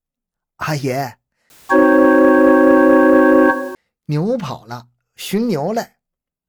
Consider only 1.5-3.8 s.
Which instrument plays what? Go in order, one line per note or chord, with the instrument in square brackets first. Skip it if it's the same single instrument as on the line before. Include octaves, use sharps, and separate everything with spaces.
[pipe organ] C4 D#4 F#4 C5 C#5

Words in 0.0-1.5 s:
：“阿爷，